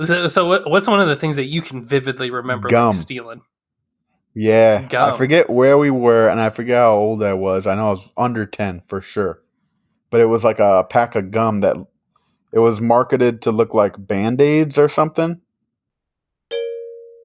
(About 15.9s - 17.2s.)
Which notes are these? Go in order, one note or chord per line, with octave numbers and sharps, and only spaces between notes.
A#4 C#5 D7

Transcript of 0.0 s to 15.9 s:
So, so what, what's one of the things that you can vividly remember Gum. like, stealing? Yeah, I forget where we were, and I forget how old I was. I know I was under ten for sure, but it was like a pack of gum that it was marketed to look like band aids or something.